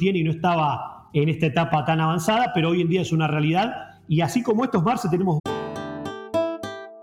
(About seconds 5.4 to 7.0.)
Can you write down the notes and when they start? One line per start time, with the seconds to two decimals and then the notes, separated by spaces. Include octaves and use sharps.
5.46 E2 D3 A3 D4 G4
5.76 G4
6.05 G4
6.34 E4
6.63 G4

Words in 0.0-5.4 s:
tiene y no estaba en esta etapa tan avanzada, pero hoy en día es una realidad. Y así como estos Marce, tenemos